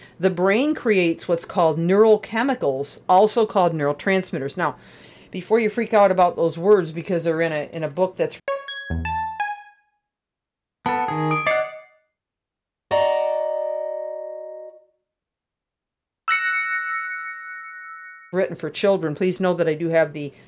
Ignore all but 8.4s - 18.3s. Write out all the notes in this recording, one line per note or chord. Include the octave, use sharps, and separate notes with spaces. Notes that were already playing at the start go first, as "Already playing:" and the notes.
C#5
G#6
E2
A5
G#5
B3 A4 A5
D#3 G#4
D#6 D7
D5 D#5 F#5 C7 C#7
F#4 D5 D#5 A#5
E6 F#6 A#6 C#7